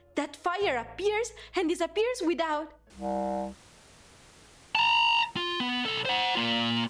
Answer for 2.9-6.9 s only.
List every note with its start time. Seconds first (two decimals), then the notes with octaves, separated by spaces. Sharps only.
2.94 C2
4.75 A5 A#5
5.36 F4
5.60 B3
5.86 B1 A4
6.05 C5 F#5
6.35 A#3 F4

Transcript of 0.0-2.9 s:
That fire appears and disappears without.